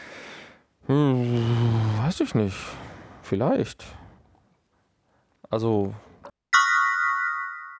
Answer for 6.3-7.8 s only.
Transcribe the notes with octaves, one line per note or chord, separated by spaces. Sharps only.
C#6 D#6 F6 F#6 A#6 B6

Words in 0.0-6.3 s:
Hm, weiß ich nicht. Vielleicht. Also